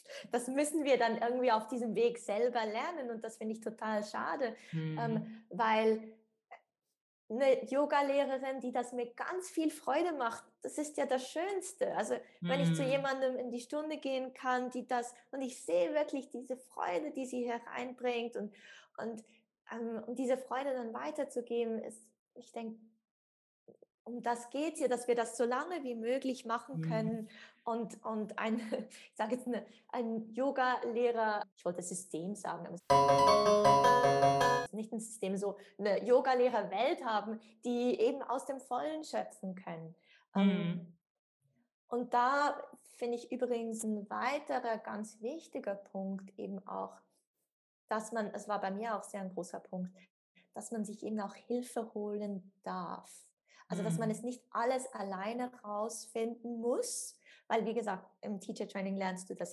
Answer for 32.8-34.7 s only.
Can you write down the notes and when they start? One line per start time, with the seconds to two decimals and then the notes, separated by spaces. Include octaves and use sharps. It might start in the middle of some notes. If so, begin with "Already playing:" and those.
32.90 C#3 B5
33.09 C#3
33.18 B5
33.27 G#3 C#6
33.46 G#3
33.65 C#3 B5
33.84 B3
34.04 C#3
34.22 C#3
34.41 B3 G#5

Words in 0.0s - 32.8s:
das müssen wir dann irgendwie auf diesem Weg selber lernen und das finde ich total schade, ähm, mhm. ähm, weil eine Yoga-Lehrerin, die das mit ganz viel Freude macht, das ist ja das Schönste. Also wenn ich zu mhm. jemandem in die Stunde gehen kann, die das, und ich sehe wirklich diese Freude, die sie hereinbringt und, und, ähm, und diese Freude dann weiterzugeben, ist, ich denke, um das geht hier, dass wir das so lange wie möglich machen mhm. können mhm. und, und ein, ich sage jetzt eine, ein Yoga-Lehrer, ich wollte System sagen, aber es